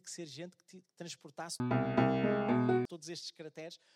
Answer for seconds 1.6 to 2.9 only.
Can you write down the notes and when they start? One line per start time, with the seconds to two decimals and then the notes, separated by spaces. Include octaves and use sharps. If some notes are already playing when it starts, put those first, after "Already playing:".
Already playing: B2
1.71 C2
1.97 C2
2.23 G#3
2.49 B2
2.69 F#4